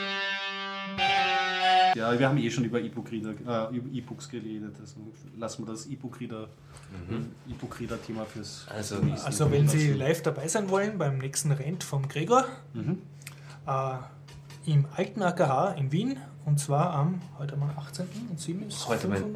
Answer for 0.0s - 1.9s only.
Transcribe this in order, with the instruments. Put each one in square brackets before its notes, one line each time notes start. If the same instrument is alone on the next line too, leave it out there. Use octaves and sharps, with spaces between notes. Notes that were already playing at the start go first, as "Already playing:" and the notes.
Already playing: [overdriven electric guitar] G3
[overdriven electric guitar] F#3 [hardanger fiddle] G5
[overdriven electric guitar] G3
F#3
[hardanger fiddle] F#5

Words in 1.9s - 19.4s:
Ja, wir haben eh schon über E-Book-Reader, äh, über E-Books geredet. Also lassen wir das E-Book-Reader, E-Book-Reader-Thema fürs Also, nächste Also wenn Sie live dabei sein wollen beim nächsten Rent vom Gregor Mhm. äh, im alten AKH in Wien und zwar am, heute am 18. und 7 ist heute mein 5.